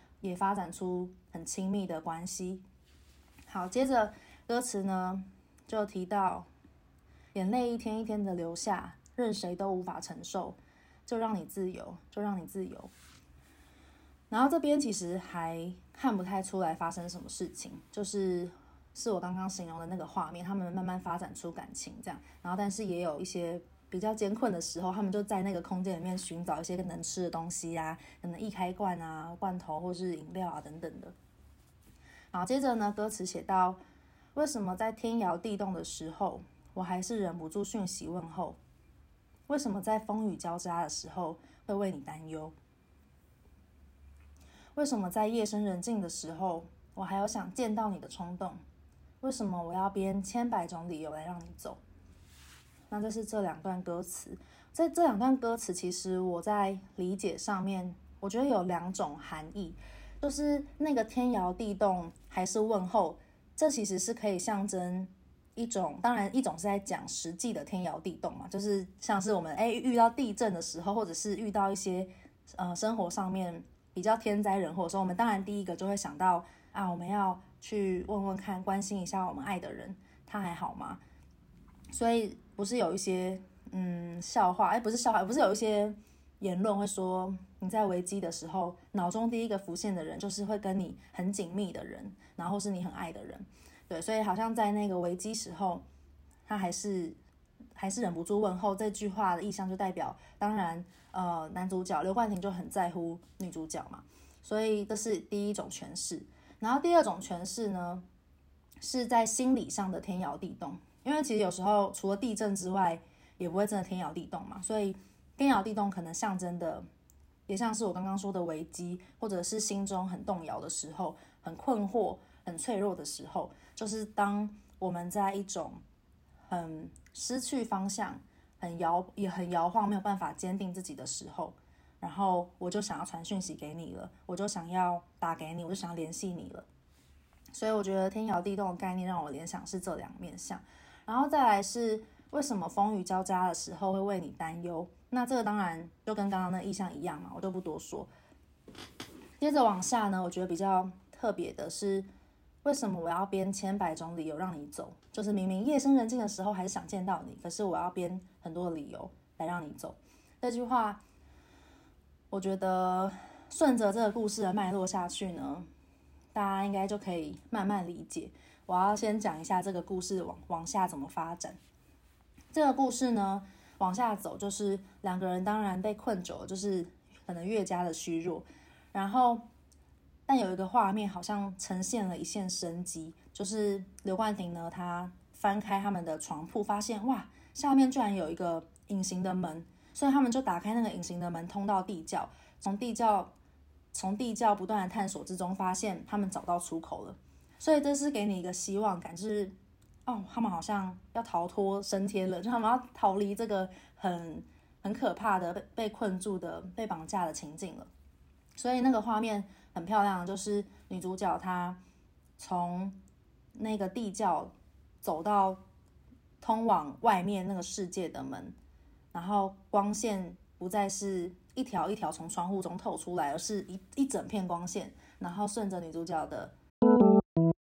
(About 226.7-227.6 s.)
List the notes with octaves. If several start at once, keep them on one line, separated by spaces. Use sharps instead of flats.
A3 B3
G3 A3
E3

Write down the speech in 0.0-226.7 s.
也发展出很亲密的关系。好，接着歌词呢就提到眼泪一天一天的流下。任谁都无法承受，就让你自由，就让你自由。然后这边其实还看不太出来发生什么事情，就是是我刚刚形容的那个画面，他们慢慢发展出感情这样。然后但是也有一些比较艰困的时候，他们就在那个空间里面寻找一些能吃的东西啊，可能易开罐啊、罐头或是饮料啊等等的。然后接着呢，歌词写到：为什么在天摇地动的时候，我还是忍不住讯息问候？为什么在风雨交加的时候会为你担忧？为什么在夜深人静的时候，我还有想见到你的冲动？为什么我要编千百种理由来让你走？那这是这两段歌词，在这两段歌词，其实我在理解上面，我觉得有两种含义，就是那个天摇地动还是问候，这其实是可以象征。一种当然，一种是在讲实际的天摇地动嘛，就是像是我们诶遇到地震的时候，或者是遇到一些呃生活上面比较天灾人祸的时候，我们当然第一个就会想到啊，我们要去问问看，关心一下我们爱的人，他还好吗？所以不是有一些嗯笑话，哎，不是笑话，不是有一些言论会说，你在危机的时候，脑中第一个浮现的人就是会跟你很紧密的人，然后是你很爱的人，对，所以好像在那个危机时候，他还是还是忍不住问候这句话的意象，就代表，当然，呃，男主角刘冠廷就很在乎女主角嘛，所以这是第一种诠释。然后第二种诠释呢，是在心理上的天摇地动，因为其实有时候除了地震之外，也不会真的天摇地动嘛，所以天摇地动可能象征的，也像是我刚刚说的危机，或者是心中很动摇的时候，很困惑、很脆弱的时候，就是当我们在一种很失去方向、很摇也很摇晃、没有办法坚定自己的时候。然后我就想要传讯息给你了，我就想要打给你，我就想要联系你了。所以我觉得天摇地动的概念让我联想是这两面相。然后再来是为什么风雨交加的时候会为你担忧？那这个当然就跟刚刚那意象一样嘛，我就不多说。接着往下呢，我觉得比较特别的是，为什么我要编千百种理由让你走？就是明明夜深人静的时候还是想见到你，可是我要编很多理由来让你走。这句话。我觉得顺着这个故事的脉络下去呢，大家应该就可以慢慢理解。我要先讲一下这个故事往往下怎么发展。这个故事呢，往下走就是两个人当然被困久了，就是可能越加的虚弱。然后，但有一个画面好像呈现了一线生机，就是刘冠廷呢，他翻开他们的床铺，发现哇，下面居然有一个隐形的门。所以他们就打开那个隐形的门，通到地窖。从地窖，从地窖不断的探索之中，发现他们找到出口了。所以这是给你一个希望感，就是哦，他们好像要逃脱升天了，就他们要逃离这个很很可怕的被被困住的被绑架的情景了。所以那个画面很漂亮，就是女主角她从那个地窖走到通往外面那个世界的门。然后光线不再是一条一条从窗户中透出来，而是一一整片光线，然后顺着女主角的